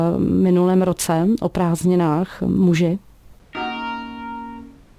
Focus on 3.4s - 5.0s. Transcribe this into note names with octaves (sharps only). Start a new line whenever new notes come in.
A#3 C#4 D#4 F#4 A#4